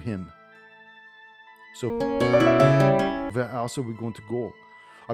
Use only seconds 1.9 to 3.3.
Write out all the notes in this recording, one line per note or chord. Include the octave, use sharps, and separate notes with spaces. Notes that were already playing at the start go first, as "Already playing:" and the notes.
Already playing: A#3
C#4
B2 C#5
D5
E4
E5
C#3 E5
G3
C#4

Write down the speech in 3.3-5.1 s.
where else are we going to go? I